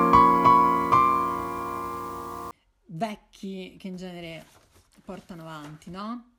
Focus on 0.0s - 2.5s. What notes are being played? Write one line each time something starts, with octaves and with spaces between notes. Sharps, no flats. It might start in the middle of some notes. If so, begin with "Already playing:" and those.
Already playing: F3 A#3 C#4 C6 D6
B5 C#6
B5 C#6
C6 D6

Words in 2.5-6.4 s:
vecchi che in genere portano avanti, no?